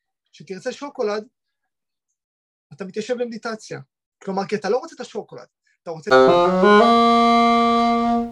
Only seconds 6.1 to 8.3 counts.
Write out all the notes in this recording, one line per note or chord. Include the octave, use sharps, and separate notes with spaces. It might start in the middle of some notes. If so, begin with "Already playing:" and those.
C3
F3
F#3
G#3
A#3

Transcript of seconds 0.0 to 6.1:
שתרצה שוקולד, אתה מתיישב למדיטציה. כלומר, כי אתה לא רוצה את השוקולד, אתה רוצה